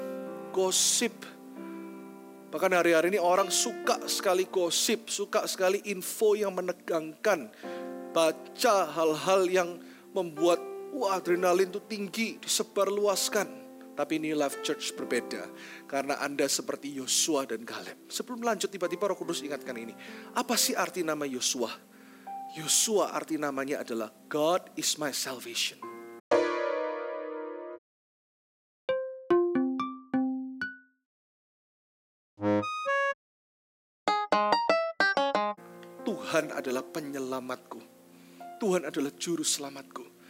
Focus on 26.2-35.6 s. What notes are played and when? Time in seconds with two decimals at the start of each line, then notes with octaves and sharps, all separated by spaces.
26.31 D#4 F4 A#4 B4 C#5 D5
28.89 C5
29.30 F4
29.55 C4
29.80 D6
30.14 C4
30.61 F#6
32.40 G#2
32.62 D#6
32.87 C#5
34.08 G#4
34.32 G#3
34.52 A#5
34.69 E5
35.00 G4
35.17 C#4
35.35 G#3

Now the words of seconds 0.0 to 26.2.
gosip. Bahkan hari-hari ini orang suka sekali gosip, suka sekali info yang menegangkan. Baca hal-hal yang membuat wah adrenalin itu tinggi, disebarluaskan. Tapi ini Life Church berbeda. Karena Anda seperti Yosua dan Kaleb. Sebelum lanjut tiba-tiba Roh Kudus ingatkan ini. Apa sih arti nama Yosua? Yosua arti namanya adalah God is my salvation.